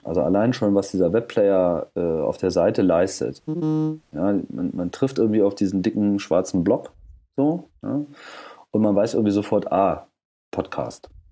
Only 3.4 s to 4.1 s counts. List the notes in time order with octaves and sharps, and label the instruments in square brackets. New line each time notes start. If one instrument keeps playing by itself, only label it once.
[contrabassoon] D#3
F3
D#3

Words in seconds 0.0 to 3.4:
Also allein schon, was dieser Webplayer äh, auf der Seite leistet.